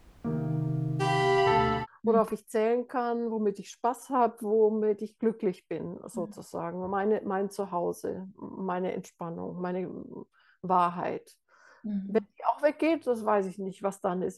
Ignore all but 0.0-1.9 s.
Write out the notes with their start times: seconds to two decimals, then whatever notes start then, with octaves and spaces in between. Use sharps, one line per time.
0.24 C3 D#3 A#3
1.00 G4 F5 B5
1.46 D2 B2 A4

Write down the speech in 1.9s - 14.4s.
worauf ich zählen kann, womit ich Spaß habe, womit ich glücklich bin, sozusagen. Meine, mein Zuhause, meine Entspannung, meine Wahrheit. Mhm. Wenn die auch weggeht, das weiß ich nicht, was dann ist.